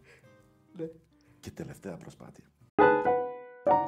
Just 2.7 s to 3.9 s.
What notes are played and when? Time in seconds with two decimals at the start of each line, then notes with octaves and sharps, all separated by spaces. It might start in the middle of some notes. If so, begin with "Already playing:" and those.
2.79 G#4 B4 A5 F#6
3.05 B4 F#5
3.67 D5 F#5 A#5